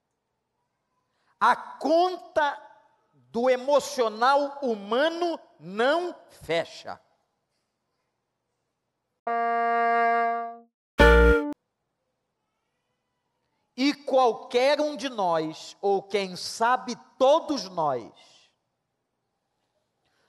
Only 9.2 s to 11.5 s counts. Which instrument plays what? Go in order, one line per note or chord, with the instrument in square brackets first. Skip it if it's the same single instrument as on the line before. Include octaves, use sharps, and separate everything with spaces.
[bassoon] A#3
[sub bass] A#1 [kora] D4 D5 [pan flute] A#4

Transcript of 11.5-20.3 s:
E qualquer um de nós, ou quem sabe todos nós,